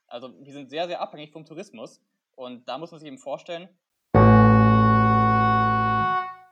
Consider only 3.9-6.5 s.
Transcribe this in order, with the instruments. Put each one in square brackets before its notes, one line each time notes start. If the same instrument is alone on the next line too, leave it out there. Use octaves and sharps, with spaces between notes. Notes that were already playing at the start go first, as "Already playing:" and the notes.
[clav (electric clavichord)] A1 [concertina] F#4 F#5